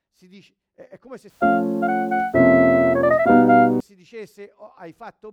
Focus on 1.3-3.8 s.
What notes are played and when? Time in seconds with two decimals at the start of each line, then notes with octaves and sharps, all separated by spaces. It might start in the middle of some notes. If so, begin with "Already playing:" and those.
1.42 F3 A3 C#4 F5
1.82 F5
1.88 F#5
2.11 F#5
2.34 F2 C3 F3 A#3 C#4 E5
2.95 C#5
3.03 D5
3.10 D#5
3.18 E5
3.25 B2 G3 B3 D#4 F5
3.48 F5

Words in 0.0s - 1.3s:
dice, è come se